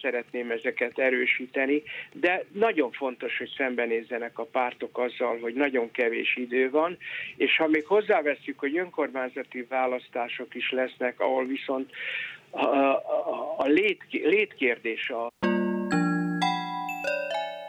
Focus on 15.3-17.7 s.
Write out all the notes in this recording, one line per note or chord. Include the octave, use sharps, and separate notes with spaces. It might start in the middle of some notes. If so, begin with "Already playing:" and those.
G3 A#3 F4 D5
F3 D4 G#6
F#5 G5 B5
E7
C#5 D5
E5 G#5